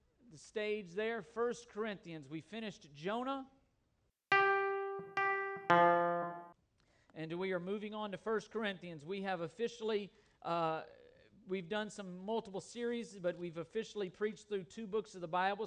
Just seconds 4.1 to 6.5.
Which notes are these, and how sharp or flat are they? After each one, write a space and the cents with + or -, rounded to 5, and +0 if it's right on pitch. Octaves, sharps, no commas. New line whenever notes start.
G4 +5
G4 +0
F3 -25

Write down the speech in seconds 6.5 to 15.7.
and we are moving on to 1 Corinthians. We have officially. Uh, we've done some multiple series, but we've officially preached through two books of the Bible.